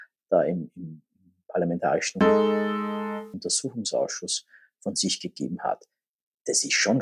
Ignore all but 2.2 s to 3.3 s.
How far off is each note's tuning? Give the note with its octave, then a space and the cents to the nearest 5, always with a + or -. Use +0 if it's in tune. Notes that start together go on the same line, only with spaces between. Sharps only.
G#3 +5 D#4 +0 A4 +0